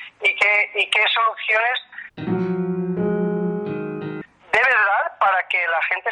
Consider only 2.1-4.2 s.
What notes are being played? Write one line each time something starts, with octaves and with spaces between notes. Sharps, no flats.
D#3
F3 F#3
G#3
D#3
D#3